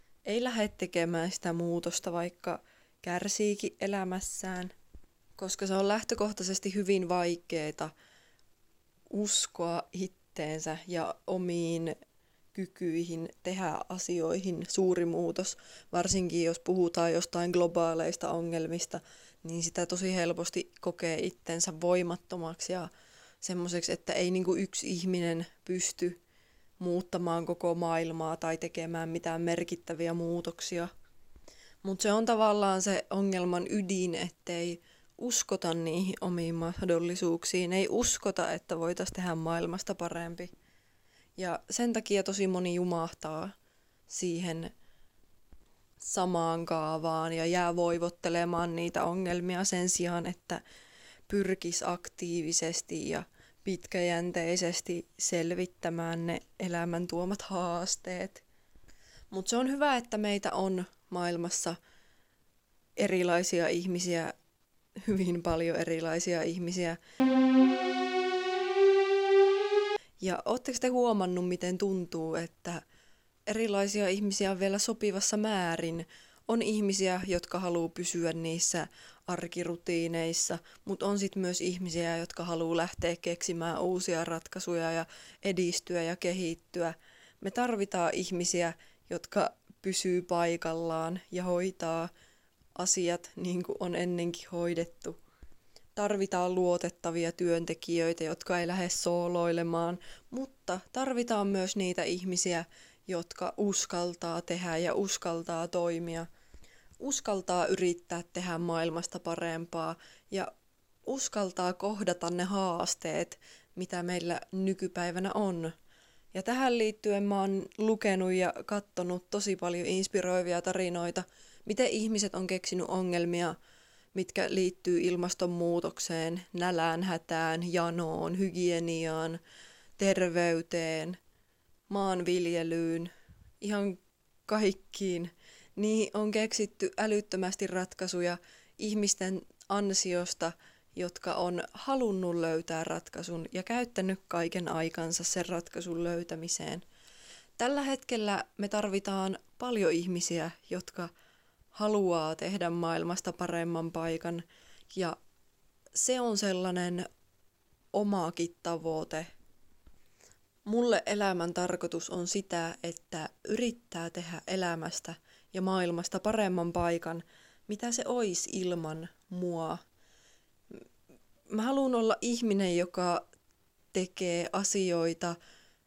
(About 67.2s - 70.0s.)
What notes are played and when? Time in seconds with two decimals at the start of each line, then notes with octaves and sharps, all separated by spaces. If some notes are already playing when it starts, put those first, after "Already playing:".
Already playing: C4
67.53 F#4
68.47 G4
69.40 G#4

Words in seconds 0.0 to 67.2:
ei lähde tekemään sitä muutosta, vaikka kärsiikin elämässään, koska se on lähtökohtaisesti hyvin vaikeaa uskoa itteensä ja omiin kykyihin tehdä asioihin suuri muutos, varsinkin jos puhutaan jostain globaaleista ongelmista, niin sitä tosi helposti kokee itsensä voimattomaksi ja semmoiseksi, että ei niinku yksi ihminen pysty muuttamaan koko maailmaa tai tekemään mitään merkittäviä muutoksia. Mutta se on tavallaan se ongelman ydin, ettei uskota niihin omiin mahdollisuuksiin, ei uskota, että voitaisiin tehdä maailmasta parempi. Ja sen takia tosi moni jumahtaa siihen samaan kaavaan ja jää voivottelemaan niitä ongelmia sen sijaan, että pyrkisi aktiivisesti ja pitkäjänteisesti selvittämään ne elämän tuomat haasteet. Mutta se on hyvä, että meitä on maailmassa erilaisia ihmisiä, hyvin paljon erilaisia ihmisiä.